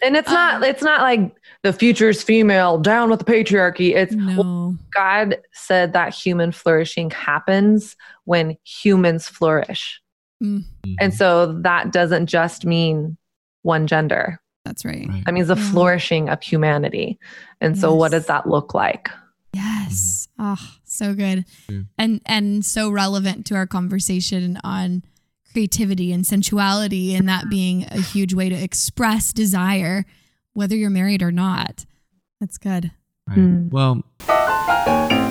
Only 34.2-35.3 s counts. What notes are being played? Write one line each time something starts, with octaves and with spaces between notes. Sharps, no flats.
D#5 E5 F#5 A5 D6 E6
A5 C6 F#6
F5 G5 G#5 A#5 F6
D#2 C#5 G5 G#5
A1 C4 D7 F7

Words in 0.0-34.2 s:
and it's not um, it's not like the future's female down with the patriarchy. It's No. God said that human flourishing happens when humans flourish. Mm, And so that doesn't just mean one gender. that's right. Right. That means the Yeah. flourishing of humanity. And so what does that look like? Yes. Oh, so good. Yeah. And and so relevant to our conversation on creativity and sensuality and that being a huge way to express desire whether you're married or not. That's good. Right. Mm. Well,